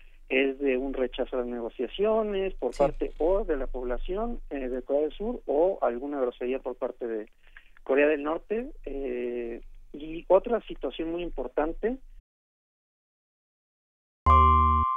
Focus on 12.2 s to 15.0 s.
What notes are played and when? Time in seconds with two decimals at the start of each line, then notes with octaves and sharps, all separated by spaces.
14.26 D#2 C6 D6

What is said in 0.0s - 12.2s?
es de un rechazo a las negociaciones por parte o de la población eh, de Corea del Sur o alguna grosería por parte de Corea del Norte. Eh, y otra situación muy importante